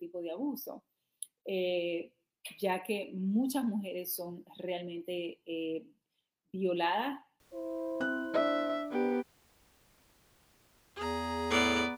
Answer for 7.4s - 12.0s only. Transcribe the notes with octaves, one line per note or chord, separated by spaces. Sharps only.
E4 C5
C4 F#6
D4 D5 E5
B3 C4 G4 A#4 B4
E2 G#4 A#5
A2 B3 D5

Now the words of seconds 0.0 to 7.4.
tipo de abuso, eh, ya que muchas mujeres son realmente violadas